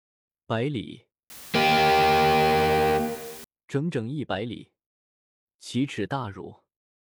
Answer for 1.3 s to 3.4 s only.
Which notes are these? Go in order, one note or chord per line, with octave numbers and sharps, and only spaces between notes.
A#3 G4